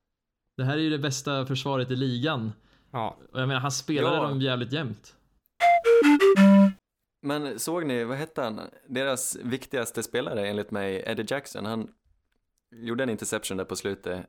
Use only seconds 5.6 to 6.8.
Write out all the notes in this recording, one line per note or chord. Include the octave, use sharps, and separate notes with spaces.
F5
A#4
D4
G4
G3